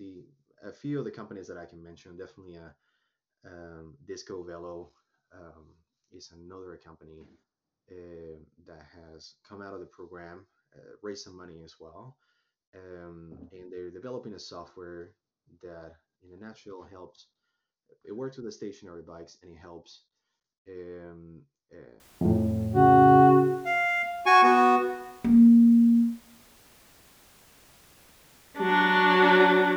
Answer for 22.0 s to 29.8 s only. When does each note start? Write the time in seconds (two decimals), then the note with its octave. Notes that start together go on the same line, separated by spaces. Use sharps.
22.21 F2 A2
22.75 C#3 F#4
23.65 F5
24.26 F#4 G#5 C#6
24.43 B3 F#4
25.24 A#3
28.59 F#3 D4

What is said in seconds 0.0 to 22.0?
The a few of the companies that I can mention definitely a uh, um, Disco Velo um, is another company uh, that has come out of the program, uh, raised some money as well, um, and they're developing a software that in a nutshell helps it works with the stationary bikes and it helps um,